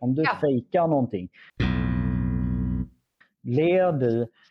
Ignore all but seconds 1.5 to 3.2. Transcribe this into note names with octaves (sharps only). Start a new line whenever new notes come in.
B1 F2 A2